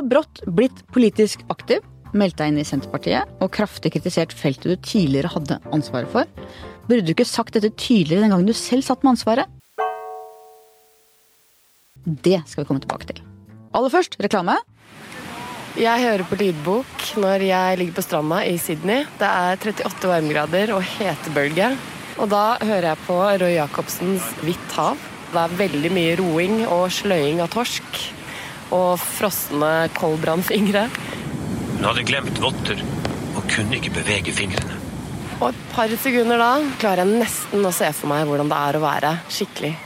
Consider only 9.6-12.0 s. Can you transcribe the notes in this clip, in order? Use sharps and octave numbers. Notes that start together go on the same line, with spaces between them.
A4 C#5 E5 F#5 A#5 C#6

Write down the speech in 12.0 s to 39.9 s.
Det skal vi komme tilbake til. Aller først reklame. Jeg hører på lydbok når jeg ligger på stranda i Sydney. Det er 38 varmegrader og hetebølge. Og da hører jeg på Roy Jacobsens 'Hvitt hav'. Det er veldig mye roing og sløying av torsk. Og frosne koldbrannfingre. Hun hadde glemt votter og kunne ikke bevege fingrene. Og et par sekunder da klarer jeg nesten å se for meg hvordan det er å være skikkelig